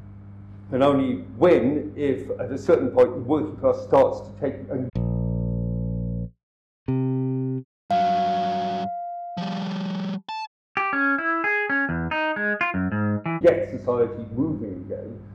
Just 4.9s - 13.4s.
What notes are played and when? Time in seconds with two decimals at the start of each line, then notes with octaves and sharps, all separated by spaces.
4.95 A#1
6.88 C3
7.91 G2 F#3 F5
9.37 F3 G3
10.29 A5
10.77 G4
10.93 C#4
11.18 E4
11.44 G#4
11.70 C#4
11.89 E2
12.11 D#4
12.36 G#3
12.61 F4
12.74 F#2
12.92 G#2
13.26 E3